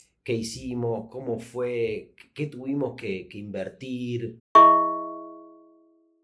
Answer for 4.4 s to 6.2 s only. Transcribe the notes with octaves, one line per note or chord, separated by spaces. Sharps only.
E4 G#4 D#5 E5 C#6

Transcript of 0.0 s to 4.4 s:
qué hicimos, cómo fue, qué tuvimos que, invertir.